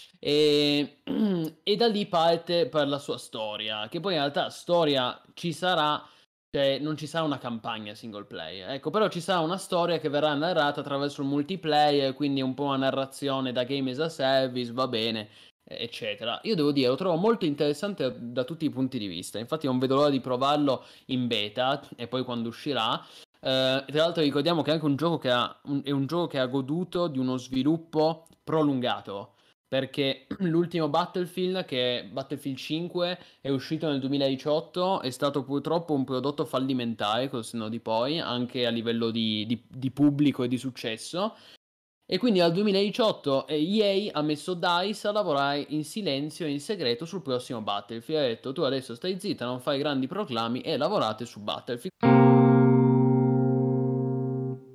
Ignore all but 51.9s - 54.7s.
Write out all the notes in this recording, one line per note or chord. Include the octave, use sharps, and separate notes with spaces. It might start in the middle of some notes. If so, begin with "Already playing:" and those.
C3 A#3